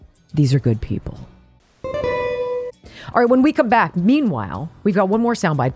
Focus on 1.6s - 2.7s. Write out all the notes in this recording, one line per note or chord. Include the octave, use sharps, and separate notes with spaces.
C5
D5
B4